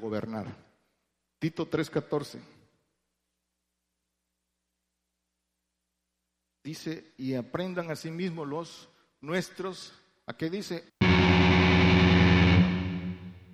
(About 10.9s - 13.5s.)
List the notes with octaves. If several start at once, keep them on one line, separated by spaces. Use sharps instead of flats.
F2 F#3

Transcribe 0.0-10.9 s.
gobernar. Tito 3:14. Dice, y aprendan a sí mismos los nuestros, ¿a qué dice?